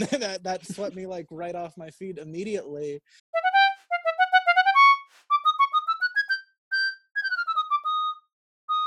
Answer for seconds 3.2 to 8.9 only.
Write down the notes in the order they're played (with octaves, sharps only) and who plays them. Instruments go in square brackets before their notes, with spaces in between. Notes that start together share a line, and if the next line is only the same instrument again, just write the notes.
[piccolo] E5
F#5
G5
F5
E5
F#5
F#5
F5
F#5
G5
C#6
D6
D#6
C#6
D#6
E6
F#6
G#6
G6
G6
G#6
G6
F#6
F6
E6
D#6
D6
D#6
D#6